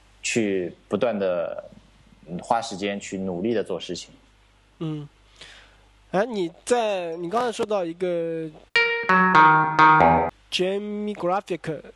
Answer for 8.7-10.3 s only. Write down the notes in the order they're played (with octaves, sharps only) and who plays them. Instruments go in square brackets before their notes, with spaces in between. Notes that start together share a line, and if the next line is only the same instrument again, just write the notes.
[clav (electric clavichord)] A#4
F#3
D#3
D#3
E2